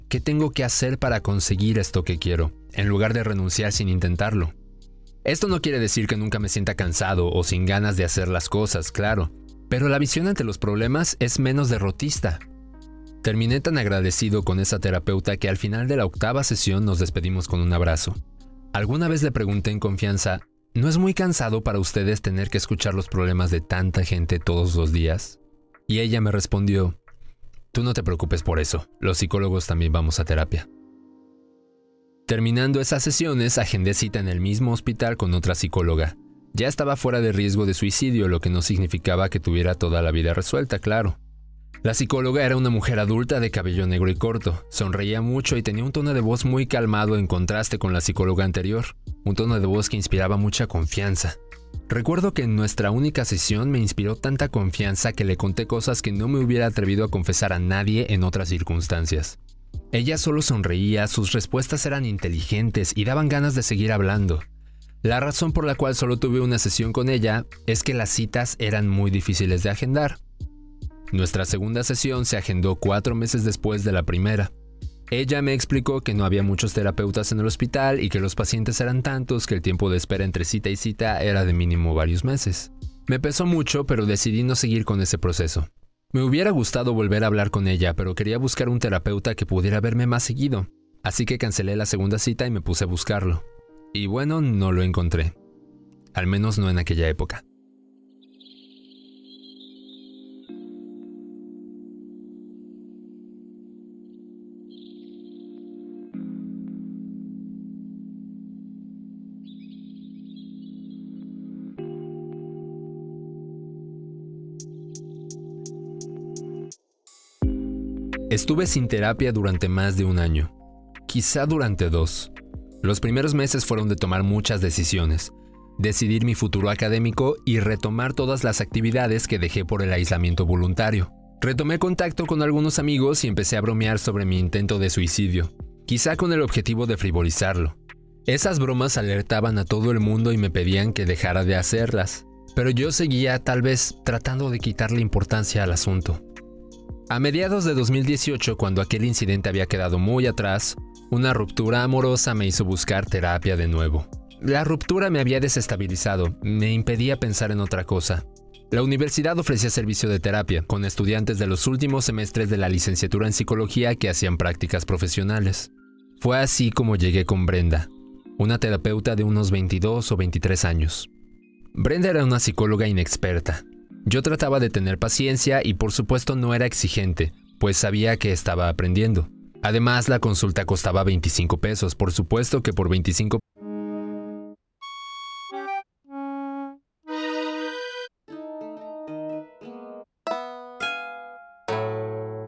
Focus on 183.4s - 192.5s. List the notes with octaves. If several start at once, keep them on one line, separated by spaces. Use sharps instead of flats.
G#3 D#4
C#6
C#4 G4
G5
C#4
D#4 B4 D#5 A#5
B4 G6
D#4 E4 A4
A3
D#4 A#5
D#3 D#5
B4 E5
G#3 A#3 B3
B3 E5
F5 G#5
A2 F#3 E4